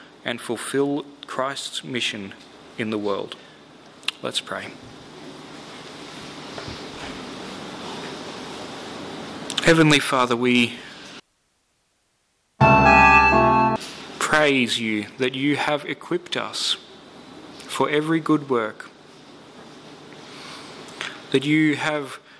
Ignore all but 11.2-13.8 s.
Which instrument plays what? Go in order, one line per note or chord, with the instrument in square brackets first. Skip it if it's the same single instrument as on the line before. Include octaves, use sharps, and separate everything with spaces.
[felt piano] C#2 C3 G3 [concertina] A3 [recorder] A5
[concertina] G4 G#5
[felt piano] C3 F4 [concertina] A3